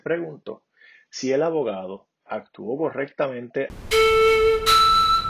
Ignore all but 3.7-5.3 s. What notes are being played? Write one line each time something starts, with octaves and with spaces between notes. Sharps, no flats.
A4
E6